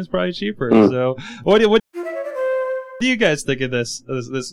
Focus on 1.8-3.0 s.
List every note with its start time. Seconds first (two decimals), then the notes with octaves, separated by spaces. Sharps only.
1.95 F4
2.04 E5
2.14 C#5
2.24 D5
2.34 C5